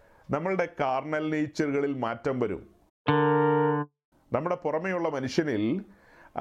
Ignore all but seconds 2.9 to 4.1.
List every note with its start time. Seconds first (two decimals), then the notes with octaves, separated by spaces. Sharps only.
3.08 D3 A#4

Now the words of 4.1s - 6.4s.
നമ്മുടെ പുറമെയുള്ള മനുഷ്യനിൽ